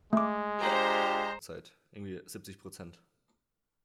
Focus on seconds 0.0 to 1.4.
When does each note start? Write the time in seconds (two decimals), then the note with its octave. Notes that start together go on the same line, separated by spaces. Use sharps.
0.13 G#3 A3 D6
0.61 D4 F4 G4 C5 A#5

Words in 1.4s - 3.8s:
Zeit. Irgendwie 70 Prozent.